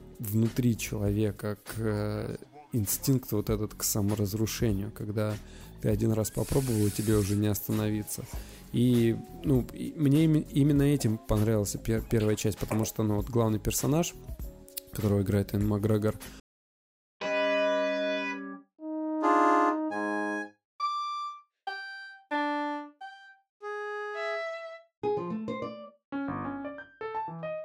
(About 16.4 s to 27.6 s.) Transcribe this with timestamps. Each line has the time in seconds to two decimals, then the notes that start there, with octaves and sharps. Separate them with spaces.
17.22 G3 C#4 G4 B4 D#5
18.81 D#4
19.22 D4 F4 G#4
19.91 G#2 G#5
20.80 D6
21.67 G5
22.31 D4
23.01 G5
23.62 G#4
24.15 E5
25.03 G#4
25.17 F3
25.30 A3
25.48 C5
25.62 D5
26.12 C#4
26.28 G1
26.45 C#4
26.65 D5
26.78 G6
27.01 A4
27.15 A5
27.28 E3
27.43 D#5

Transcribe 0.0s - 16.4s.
внутри человека, к э, инстинкт вот этот к саморазрушению, когда ты один раз попробовал, и тебе уже не остановиться. И, ну, и мне именно этим понравилась пер первая часть, потому что, ну, вот главный персонаж, которого играет Энн Макгрегор,